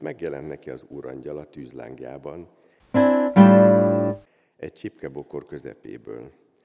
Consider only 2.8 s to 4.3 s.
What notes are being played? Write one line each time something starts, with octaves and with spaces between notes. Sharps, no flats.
C4 D4 E4 G#5
A2 G3 D4 F4 G5